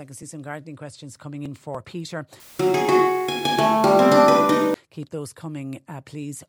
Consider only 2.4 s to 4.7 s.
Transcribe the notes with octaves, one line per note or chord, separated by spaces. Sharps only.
F#3
G#4
F#4
G#5
G#5
A3
G3
C4
D4
B4
D#4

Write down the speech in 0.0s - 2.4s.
I can see some gardening questions coming in for Peter.